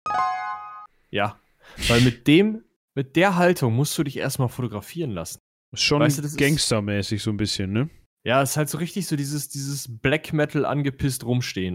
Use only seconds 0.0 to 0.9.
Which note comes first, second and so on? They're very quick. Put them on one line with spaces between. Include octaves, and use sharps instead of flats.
D#6 G#5 F#5 C6